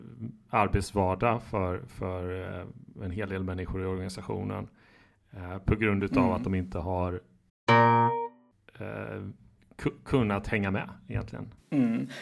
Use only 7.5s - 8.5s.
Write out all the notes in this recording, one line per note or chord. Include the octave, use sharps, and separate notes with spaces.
A#2 A#4